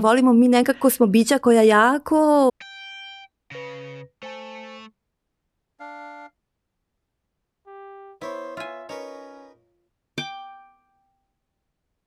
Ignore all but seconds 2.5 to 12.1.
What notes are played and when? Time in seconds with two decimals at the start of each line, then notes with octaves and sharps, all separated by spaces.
2.62 G5
3.51 C#3 B4 A#6
4.23 A3 C5 G#5 A5
5.80 D4 F5
7.67 G4
8.22 B3 E4 C5 C#5
8.57 F4 E5 G#5
8.89 C#4 D#4 A#4 B4 C#5
10.18 G5 D6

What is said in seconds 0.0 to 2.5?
volimo, mi nekako smo bića koja jako